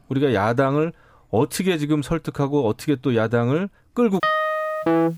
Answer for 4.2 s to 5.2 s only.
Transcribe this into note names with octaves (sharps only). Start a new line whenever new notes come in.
D#5
E3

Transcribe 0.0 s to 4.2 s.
우리가 야당을 어떻게 지금 설득하고 어떻게 또 야당을 끌고